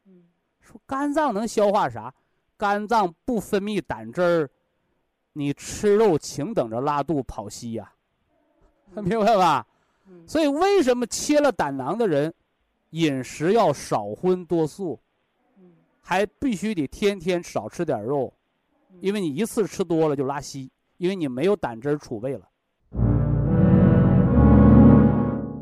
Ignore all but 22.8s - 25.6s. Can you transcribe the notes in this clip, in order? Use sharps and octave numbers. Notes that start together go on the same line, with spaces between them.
A#1 G2 D3
F#1 A2 C3 E3 F#3 G3
D2 A#2 G#3 A#3 B3 C#4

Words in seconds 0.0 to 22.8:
嗯说肝脏能消化啥？肝脏不分泌胆汁儿，你吃肉请等着拉肚跑稀呀、明白吧？嗯所以为什么切了胆囊的人，饮食要少荤多素，嗯还必须得天天少吃点肉，因为你一次吃多了就拉稀，因为你没有胆汁儿储备了。